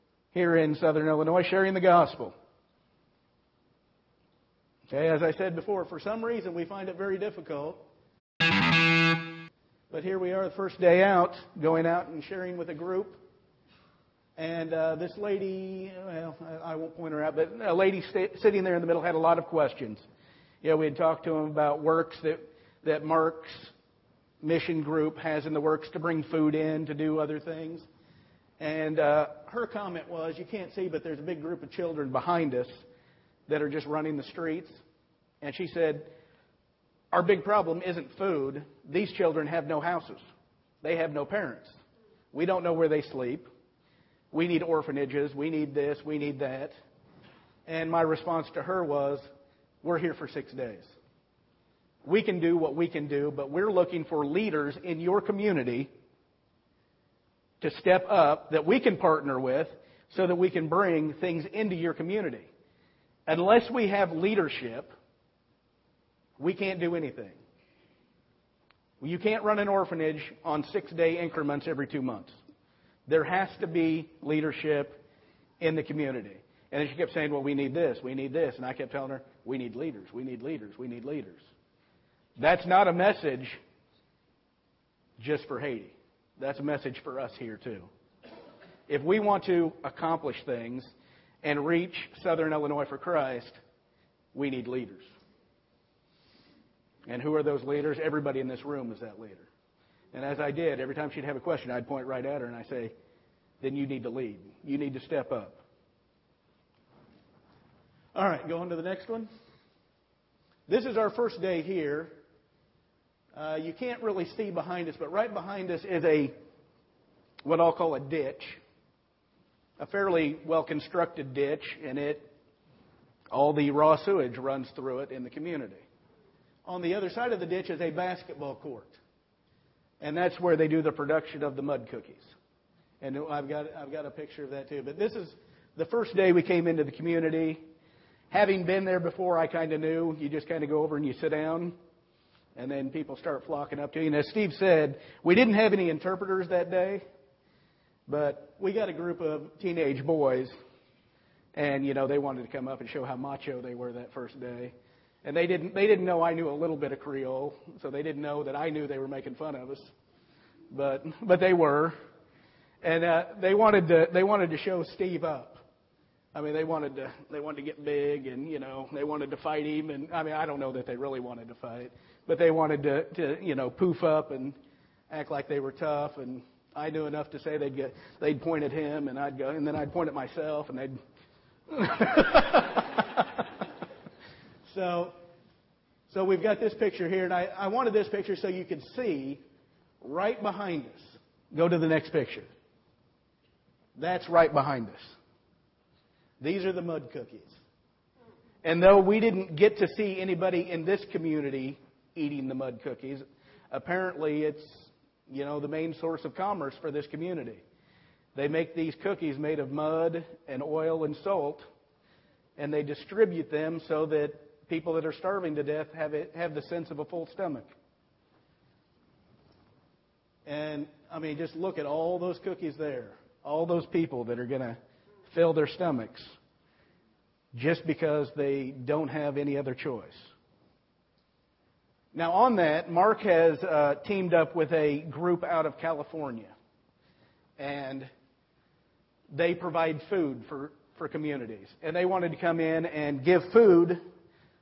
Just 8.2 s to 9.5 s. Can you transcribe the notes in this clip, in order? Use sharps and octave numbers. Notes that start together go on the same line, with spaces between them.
E3
G2
E2
E3